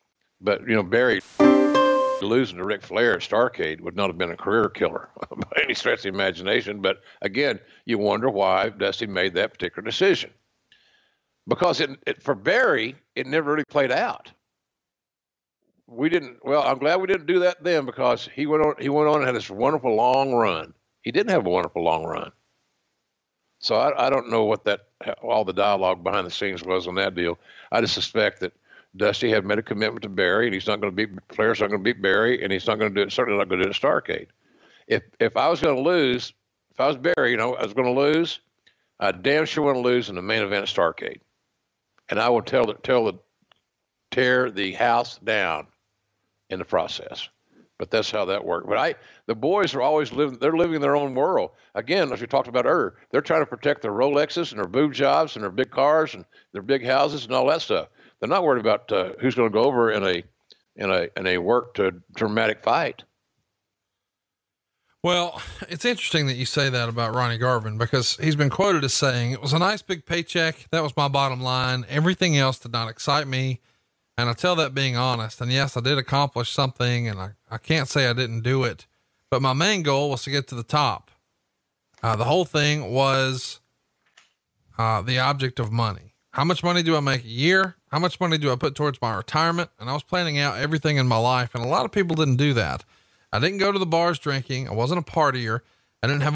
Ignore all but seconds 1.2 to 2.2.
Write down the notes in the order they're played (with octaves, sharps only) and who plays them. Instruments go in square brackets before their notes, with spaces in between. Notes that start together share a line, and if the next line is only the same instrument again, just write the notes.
[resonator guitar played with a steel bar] C4 G4 [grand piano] D4
[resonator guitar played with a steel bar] C5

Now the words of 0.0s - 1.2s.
But you know, Barry